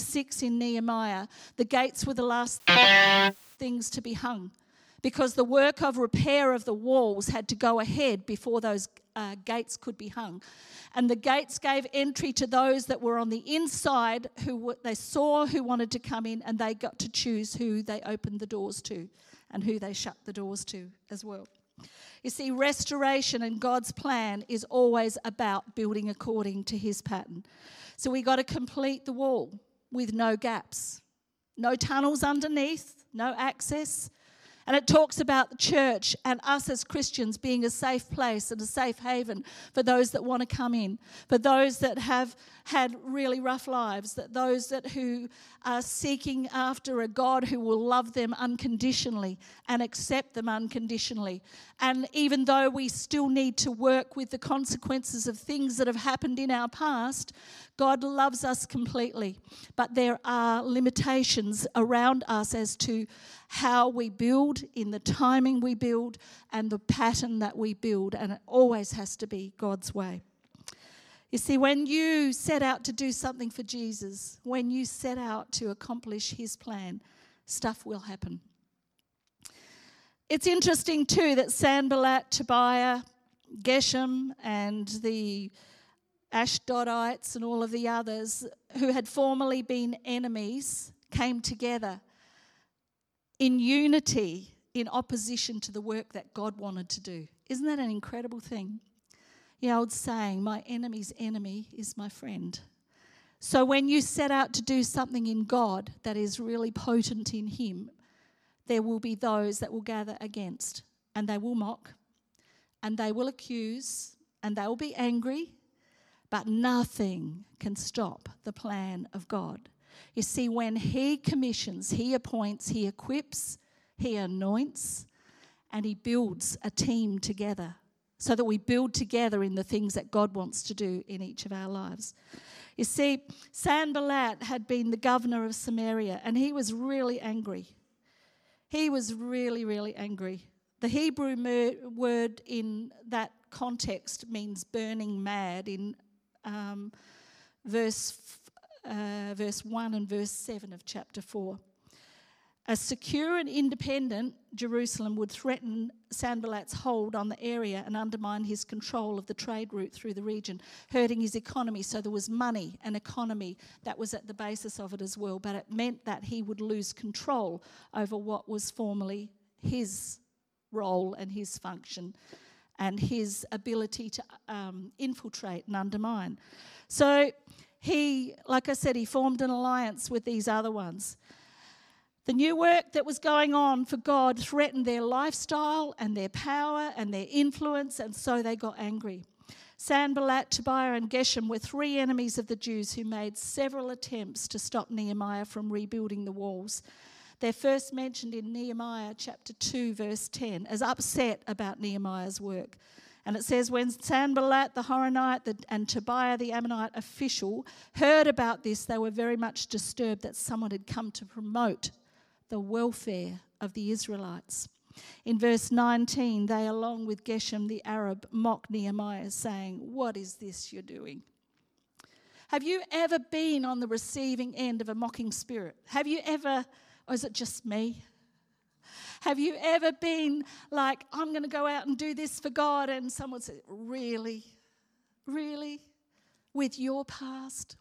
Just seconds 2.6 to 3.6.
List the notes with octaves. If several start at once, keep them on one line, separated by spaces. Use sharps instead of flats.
F3
B3
G3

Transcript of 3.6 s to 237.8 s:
things to be hung because the work of repair of the walls had to go ahead before those uh, gates could be hung. And the gates gave entry to those that were on the inside who they saw who wanted to come in, and they got to choose who they opened the doors to and who they shut the doors to as well. You see, restoration and God's plan is always about building according to his pattern. So we got to complete the wall with no gaps, no tunnels underneath, no access, and it talks about the church and us as Christians being a safe place and a safe haven for those that want to come in, for those that have had really rough lives, that those that who are seeking after a God who will love them unconditionally and accept them unconditionally. And even though we still need to work with the consequences of things that have happened in our past, God loves us completely. But there are limitations around us as to how we build, in the timing we build, and the pattern that we build. And it always has to be God's way. You see, when you set out to do something for Jesus, when you set out to accomplish his plan, stuff will happen. It's interesting too that Sanballat, Tobiah, Geshem, and the Ashdodites and all of the others who had formerly been enemies came together in unity in opposition to the work that God wanted to do. Isn't that an incredible thing? The old saying, my enemy's enemy is my friend. So when you set out to do something in God that is really potent in Him, there will be those that will gather against, and they will mock, and they will accuse, and they will be angry, but nothing can stop the plan of God. You see, when He commissions, He appoints, He equips, He anoints, and He builds a team together so that we build together in the things that God wants to do in each of our lives. You see, Sanballat had been the governor of Samaria and he was really angry. He was really, really angry. The Hebrew word in that context means burning mad in um, verse uh, verse 1 and verse 7 of chapter 4. A secure and independent Jerusalem would threaten Sanballat's hold on the area and undermine his control of the trade route through the region, hurting his economy. So there was money and economy that was at the basis of it as well. But it meant that he would lose control over what was formerly his role and his function and his ability to um, infiltrate and undermine. So he, like I said, he formed an alliance with these other ones. The new work that was going on for God threatened their lifestyle and their power and their influence, and so they got angry. Sanballat, Tobiah, and Geshem were three enemies of the Jews who made several attempts to stop Nehemiah from rebuilding the walls. They're first mentioned in Nehemiah chapter 2, verse 10, as upset about Nehemiah's work. And it says, when Sanballat the Horonite and Tobiah the Ammonite official heard about this, they were very much disturbed that someone had come to promote the welfare of the Israelites. In verse 19, they, along with Geshem the Arab, mock Nehemiah, saying, What is this you're doing? Have you ever been on the receiving end of a mocking spirit? Have you ever, or is it just me? Have you ever been like, I'm going to go out and do this for God? And someone said, Really? Really? With your past,